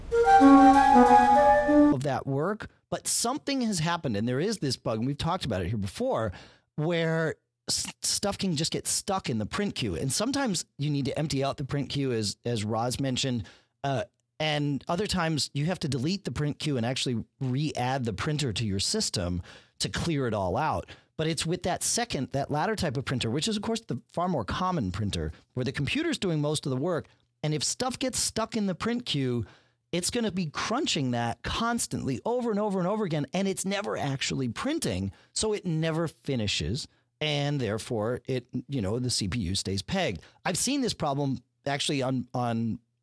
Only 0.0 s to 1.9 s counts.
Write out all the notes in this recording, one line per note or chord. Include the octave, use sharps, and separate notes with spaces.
A#4
G5
C#4
G5
G#5
B3
G#5
D5
D4